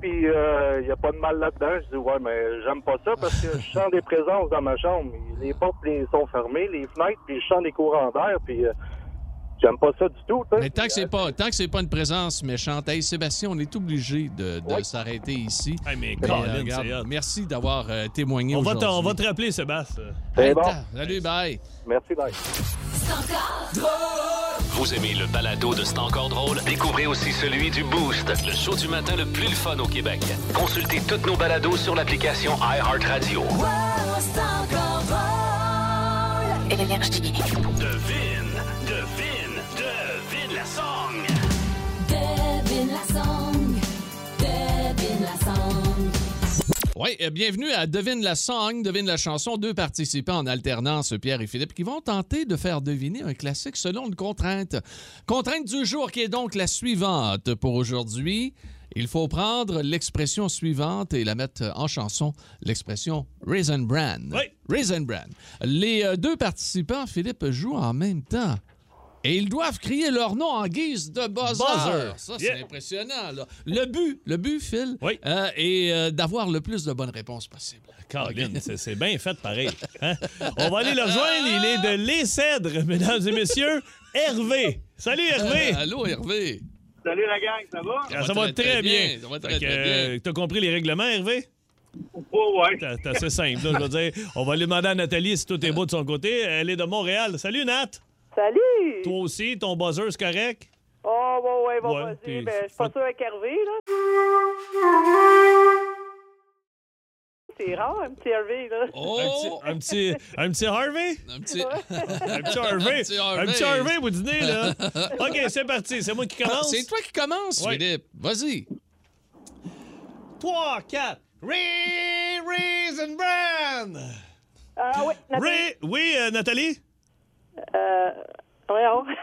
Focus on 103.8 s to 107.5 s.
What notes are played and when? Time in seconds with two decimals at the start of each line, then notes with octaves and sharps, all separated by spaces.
103.88 G4
104.72 G4
104.83 F4
104.93 E4
105.04 F4
105.14 G4